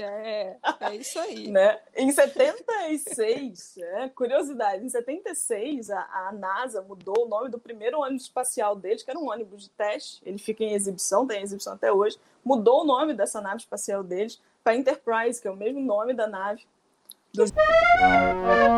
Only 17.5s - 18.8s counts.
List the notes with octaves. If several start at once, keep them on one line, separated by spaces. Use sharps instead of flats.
D#5
E5
F5
F#2 F#5
F5
F#3
A#3
D5
C#5